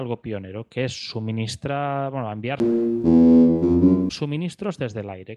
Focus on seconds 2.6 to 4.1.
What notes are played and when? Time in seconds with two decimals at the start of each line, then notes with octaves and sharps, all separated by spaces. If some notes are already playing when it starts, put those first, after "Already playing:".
Already playing: A#2
3.04 E2
3.62 F2
3.81 F#2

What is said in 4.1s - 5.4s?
suministros desde el aire